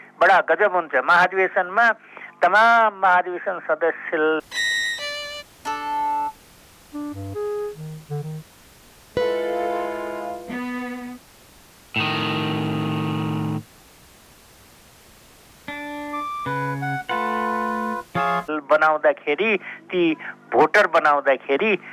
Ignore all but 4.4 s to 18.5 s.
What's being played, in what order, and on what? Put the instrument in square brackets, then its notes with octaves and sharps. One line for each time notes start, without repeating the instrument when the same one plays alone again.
[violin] A#6 B6
D5
[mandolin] D4 A4
[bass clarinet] D4
G2
G#4
D#3
D3
D#3
[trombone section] G#3 E4 F4 [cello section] A4 [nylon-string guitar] B4
[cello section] B3
[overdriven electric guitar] A2 D#3
[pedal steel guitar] D4
[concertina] D6
[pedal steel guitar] C#3 [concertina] B4
[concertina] F#5
[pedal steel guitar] A3 A4 F#5 [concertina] F4 B4
[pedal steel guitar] F3 F4 E5 [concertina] G#4 C#5 F5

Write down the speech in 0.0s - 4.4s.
बडा गजब हुन्छ। महाधिवेशनमा तमाम महाधिवेशन सदस्य